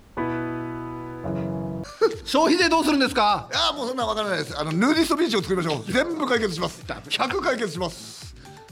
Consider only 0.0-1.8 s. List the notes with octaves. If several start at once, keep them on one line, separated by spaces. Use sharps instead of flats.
B2 B3 E4 B4
F#2 C#3 E3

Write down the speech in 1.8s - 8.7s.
消費税どうするんですか？いやもうそんなん分からないです。あのヌーディストビーチを作りましょう。全部解決します。100解決します。